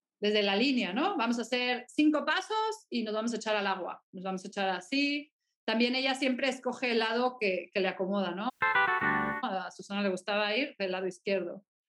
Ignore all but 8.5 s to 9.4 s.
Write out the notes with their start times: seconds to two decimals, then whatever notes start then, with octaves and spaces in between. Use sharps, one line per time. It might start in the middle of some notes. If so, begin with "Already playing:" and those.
8.62 A4 C5
8.75 G4 B4
8.88 F#4 A4
9.01 D2 D3 G3 D4 F#4